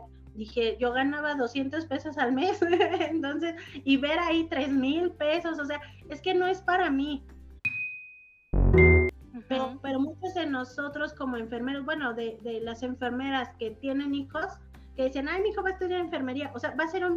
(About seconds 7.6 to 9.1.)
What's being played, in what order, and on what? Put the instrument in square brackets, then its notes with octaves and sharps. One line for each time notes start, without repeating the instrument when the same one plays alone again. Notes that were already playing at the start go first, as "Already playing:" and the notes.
[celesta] D#7
[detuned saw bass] F#1
[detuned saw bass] E2 [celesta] F#4 C7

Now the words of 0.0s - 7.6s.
Dije, yo ganaba 200 pesos al mes, entonces, y ver ahí 3 mil pesos, o sea, es que no es para mí.